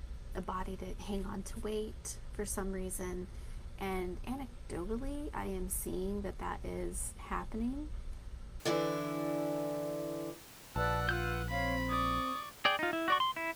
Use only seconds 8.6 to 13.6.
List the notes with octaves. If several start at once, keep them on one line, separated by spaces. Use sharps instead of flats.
D3 E3 D4 E4
A#1 B4 D5 F#5 A5 E6
F4 B4 E6 G6
C4 C#5 F5 B5
D5 C#6 D#6
G#4 D5 G5
D#4 F4
E4
F#4 D5 C#6
C6
E4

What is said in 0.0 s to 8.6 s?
a body to hang on to weight for some reason? And anecdotally, I am seeing that that is happening